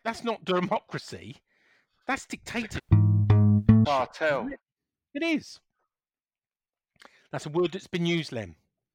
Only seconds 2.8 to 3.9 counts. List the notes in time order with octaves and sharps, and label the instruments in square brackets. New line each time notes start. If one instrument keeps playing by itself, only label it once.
[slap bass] G#2 E3
G#2 G#3
A2 A3